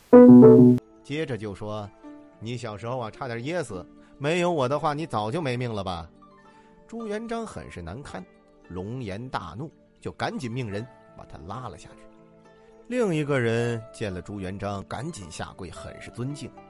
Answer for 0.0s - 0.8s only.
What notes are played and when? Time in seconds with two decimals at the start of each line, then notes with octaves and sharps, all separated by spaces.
0.13 B3 B4
0.28 B2
0.42 B2 A4
0.58 B2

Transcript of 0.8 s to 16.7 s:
接着就说：“你小时候啊差点噎死。”没有我的话，你早就没命了吧？朱元璋很是难堪，龙颜大怒，就赶紧命人把他拉了下去。另一个人见了朱元璋，赶紧下跪，很是尊敬，